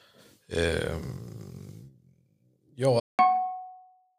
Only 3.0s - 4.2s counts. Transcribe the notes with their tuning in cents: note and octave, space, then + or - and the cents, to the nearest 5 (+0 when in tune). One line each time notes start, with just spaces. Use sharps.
F#5 +0 C#6 -30